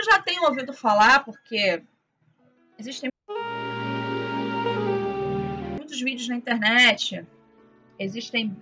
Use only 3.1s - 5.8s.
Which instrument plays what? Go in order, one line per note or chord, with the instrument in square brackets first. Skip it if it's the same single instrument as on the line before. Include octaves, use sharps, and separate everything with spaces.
[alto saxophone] G#4
[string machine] A#2 G#3 C#4 G4 [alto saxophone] A#4
[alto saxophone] A#4
G#4
[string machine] D#2 C#3 G3 [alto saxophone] G4
[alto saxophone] G4
F4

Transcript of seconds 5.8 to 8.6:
muitos vídeos na internet, existem